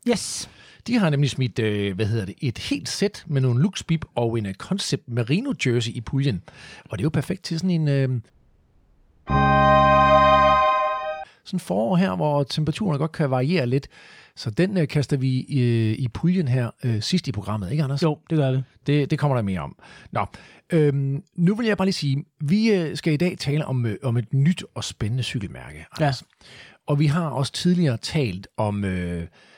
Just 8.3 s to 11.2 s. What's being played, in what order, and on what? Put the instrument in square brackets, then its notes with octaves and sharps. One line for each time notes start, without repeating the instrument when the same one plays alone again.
[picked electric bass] C#2 [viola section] D#5 [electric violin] G5 D#6 [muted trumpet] C6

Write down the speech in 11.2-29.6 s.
sådan forår her, hvor temperaturen godt kan variere lidt. Så den øh, kaster vi øh, i puljen her øh, sidst i programmet, ikke Anders? Jo, det gør vi. Det, det kommer der mere om. Nå, øhm, nu vil jeg bare lige sige, vi øh, skal i dag tale om, øh, om et nyt og spændende cykelmærke. Anders. Og vi har også tidligere talt om øh,